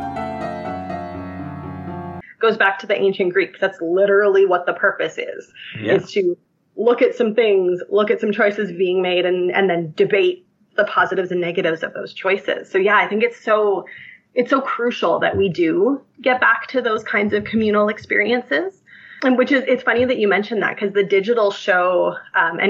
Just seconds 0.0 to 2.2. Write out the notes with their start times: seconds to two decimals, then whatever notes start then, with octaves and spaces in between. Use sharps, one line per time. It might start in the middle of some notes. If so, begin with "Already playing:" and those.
Already playing: F2 C#3 F3 A3 F5 G5
0.16 A3 E5 F#5
0.41 F3 D#5 F5
0.65 F#2 E5 F#5
0.89 F3 D#5 F5
1.14 F#2
1.39 D3
1.63 F#2
1.87 F3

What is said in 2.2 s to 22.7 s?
goes back to the ancient Greeks. That's literally what the purpose is, yeah. is to look at some things, look at some choices being made and, and then debate the positives and negatives of those choices. So yeah, I think it's so, it's so crucial that we do get back to those kinds of communal experiences and which is it's funny that you mentioned that because the digital show um, an